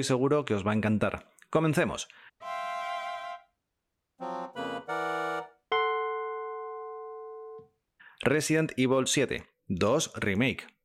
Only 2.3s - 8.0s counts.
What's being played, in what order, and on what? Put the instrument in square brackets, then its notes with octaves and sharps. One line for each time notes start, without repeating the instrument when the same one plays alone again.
[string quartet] E5 F5 G5 C6
[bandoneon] F3 F#3 C4
F2 C#3 A#3 B4 B5
E3 A#4 D5 F#5
[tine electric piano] A4 F#5 C6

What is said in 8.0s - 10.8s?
Resident Evil 7, 2 Remake,